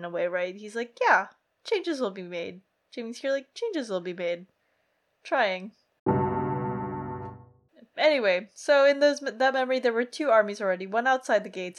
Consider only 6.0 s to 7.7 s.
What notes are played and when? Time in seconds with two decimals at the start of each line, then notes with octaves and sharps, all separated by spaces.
6.06 C#2 G2 B2